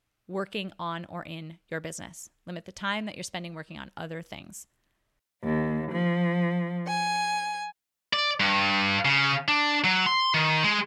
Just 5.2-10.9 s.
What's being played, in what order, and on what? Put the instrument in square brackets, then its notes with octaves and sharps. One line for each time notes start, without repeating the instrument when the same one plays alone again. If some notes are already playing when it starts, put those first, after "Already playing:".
[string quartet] D#2
F3
G#5
[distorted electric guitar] D5
G2
C#3
D4
F#3
C6
D#3
G#3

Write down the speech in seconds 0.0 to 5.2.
working on or in your business. Limit the time that you're spending working on other things.